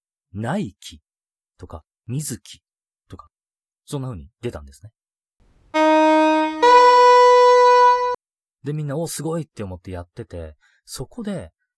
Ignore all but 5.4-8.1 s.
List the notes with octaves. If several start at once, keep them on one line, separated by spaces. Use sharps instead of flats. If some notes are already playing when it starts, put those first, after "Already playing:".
D#4
B4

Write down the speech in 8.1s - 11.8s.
で、みんな、お、すごいって思ってやってて、そこで、